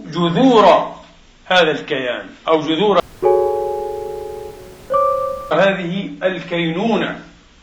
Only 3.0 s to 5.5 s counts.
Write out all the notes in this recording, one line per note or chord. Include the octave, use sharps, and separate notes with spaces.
F#4 G#4 A4 C#5 G#5
C5 C#5 D6